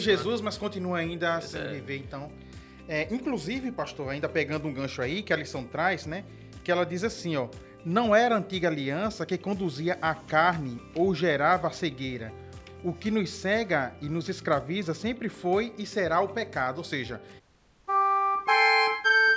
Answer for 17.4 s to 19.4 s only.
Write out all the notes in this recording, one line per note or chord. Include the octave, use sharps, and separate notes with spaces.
G4
A4 G5 G#5 C6
A4 G6